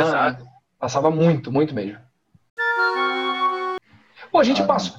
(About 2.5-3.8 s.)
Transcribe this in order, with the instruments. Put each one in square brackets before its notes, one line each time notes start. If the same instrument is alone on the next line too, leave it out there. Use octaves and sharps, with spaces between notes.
[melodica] A#4 [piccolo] A6
[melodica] F#4 [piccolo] F6
[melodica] C4 [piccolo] C#6
[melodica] F#4
F#4
F#4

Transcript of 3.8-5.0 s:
Pô, a gente Ah. passou.